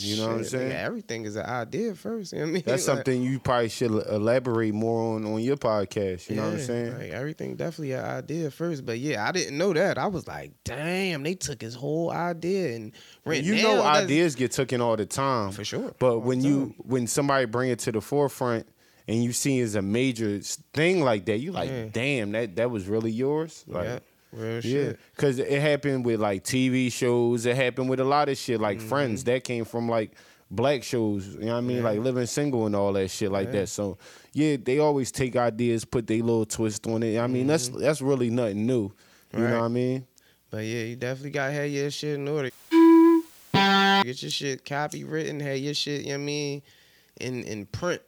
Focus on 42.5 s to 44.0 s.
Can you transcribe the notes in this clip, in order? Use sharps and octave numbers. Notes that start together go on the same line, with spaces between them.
E4
G3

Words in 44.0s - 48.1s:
Get your shit copywritten. Have your shit, you know what I mean, in in print.